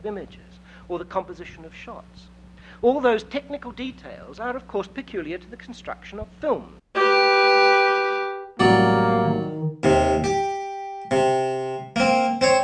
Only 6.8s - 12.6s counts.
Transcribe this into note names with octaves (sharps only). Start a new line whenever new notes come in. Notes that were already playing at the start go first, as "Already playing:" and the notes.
G4 B4
A1 C3 F#3 G3 A#3 D5
D#3
D#2 C3
G4
C3
A#3 C4
C4 C5 C#5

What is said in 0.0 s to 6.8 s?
of images, or the composition of shots. All those technical details are, of course, peculiar to the construction of film